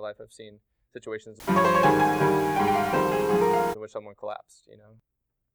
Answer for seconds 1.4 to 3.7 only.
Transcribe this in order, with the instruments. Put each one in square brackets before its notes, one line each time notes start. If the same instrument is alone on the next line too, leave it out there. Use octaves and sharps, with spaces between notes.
[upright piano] G2 F3
C#5
C5
C#5
G#2 D#3 G3 G#5
G#5
G2 D#3 G3
G3 G5
G#2
G5
F5
F2 D#3 G3 C5
G#4
G#2 F3 G#4
A#4
F5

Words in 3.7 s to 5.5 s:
in which someone collapsed. You know,